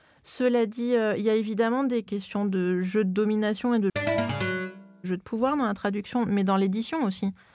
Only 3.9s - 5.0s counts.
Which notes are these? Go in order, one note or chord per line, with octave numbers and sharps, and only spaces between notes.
D4
E4
A#3
C#3
F#3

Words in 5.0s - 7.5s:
jeu de pouvoir dans la traduction, mais dans l'édition aussi.